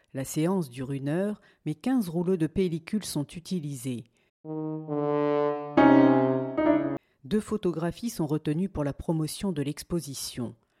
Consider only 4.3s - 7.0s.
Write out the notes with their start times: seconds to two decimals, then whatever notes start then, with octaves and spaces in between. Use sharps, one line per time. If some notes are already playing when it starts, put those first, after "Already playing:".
4.45 D#3
4.89 D3
5.77 C3 C#4 D#4
6.58 D#4
6.65 C#3 D4 E4